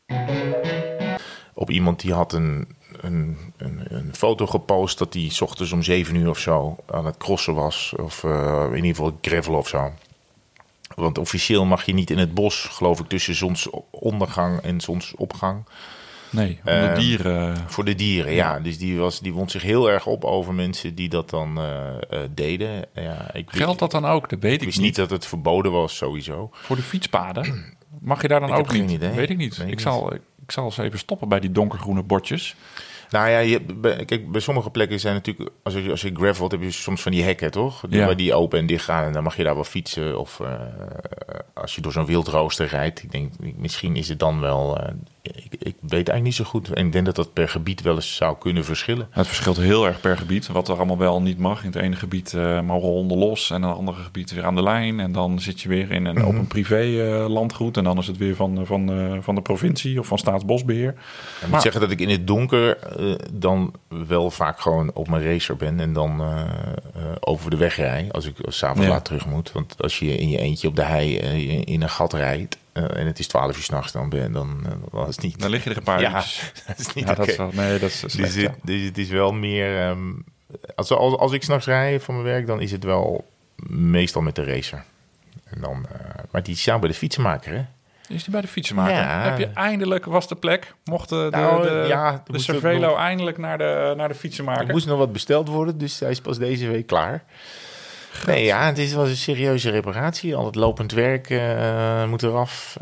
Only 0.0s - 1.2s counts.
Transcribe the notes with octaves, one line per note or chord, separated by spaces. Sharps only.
B2
C#3 A4 C#5
G#4 B4
B4 D#5
E3
F#3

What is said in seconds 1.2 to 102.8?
op iemand die had een, een, een, een foto gepost dat hij 's ochtends om 7 uur of zo aan het crossen was. Of eh, in ieder geval gravel of zo. Want officieel mag je niet in het bos, geloof ik, tussen zonsondergang en zonsopgang. Nee, om de Ehm, dieren. Voor de dieren, ja. Dus die, was, die wond zich heel erg op over mensen die dat dan eh, eh, deden. Ja, ik Geldt dat dan ook? Dat weet Ik ik wist niet. niet dat het verboden was, sowieso. Voor de fietspaden? Mag je daar dan Ik ook geen niet? idee. Weet ik niet. Ik ik, zal, ik zal eens even stoppen bij die donkergroene bordjes. Nou ja, je, bij- kijk, bij sommige plekken zijn natuurlijk, als je, als je gravelt, heb je soms van die hekken, toch? Die, Ja. waar die open en dicht gaan en dan mag je daar wel fietsen. Of eh, als je door zo'n wildrooster rijdt, ik denk, misschien is het dan wel, eh, ik, ik weet eigenlijk niet zo goed. En ik denk dat dat per gebied wel eens zou kunnen verschillen. Het verschilt heel erg per gebied. Wat er allemaal wel niet mag. In het ene gebied eh, mogen honden los. En in het andere gebied weer aan de lijn. En dan zit je weer in een, op een privé landgoed. En dan is het weer van, van, van de provincie of van Staatsbosbeheer. Ik moet Maar- zeggen dat ik in het donker dan wel vaak gewoon op mijn racer ben en dan eh, eh, over de weg rij als ik s'avonds Ja. laat terug moet. Want als je in je eentje op de hei eh, in- een gat rijdt eh, en het is 12 uur s'nachts, dan ben dan, eh, dan is het niet. Dan lig je er een paar ja, uurtjes. dat is niet Ja, dat is wel, nee, dat is Dus, het, ja. dus het is wel meer. ehm, als, als, als ik s'nachts rij voor mijn werk, dan is het wel meestal met de racer. En dan, eh, maar die zou bij de fietsenmaker, hè? Is die bij de fietsenmaker? Ja. Heb je eindelijk, was de plek? Mocht de, Nou, de, ja, de Cervelo nog- eindelijk naar de, naar de fietsenmaker? Er moest nog wat besteld worden, dus hij is pas deze week klaar. Nee, ja, het is, was een serieuze reparatie. Al het lopend werk eh, moet eraf.